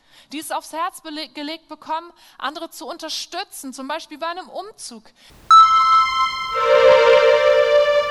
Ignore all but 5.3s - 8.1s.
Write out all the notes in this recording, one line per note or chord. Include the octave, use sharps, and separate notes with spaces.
C6 E6
A#4 C5 D5
D5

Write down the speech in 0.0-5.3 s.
die es aufs Herz gelegt bekommen, andere zu unterstützen, zum Beispiel bei einem Umzug,